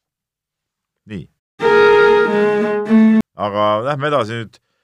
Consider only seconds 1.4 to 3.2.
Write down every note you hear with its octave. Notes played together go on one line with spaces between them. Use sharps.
G#4 A#4
G#3
A3